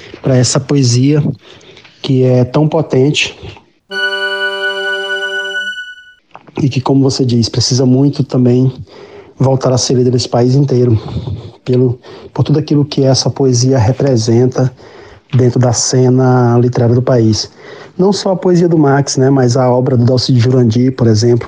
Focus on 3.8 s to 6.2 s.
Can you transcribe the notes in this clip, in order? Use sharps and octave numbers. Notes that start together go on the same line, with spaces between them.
G3 F#6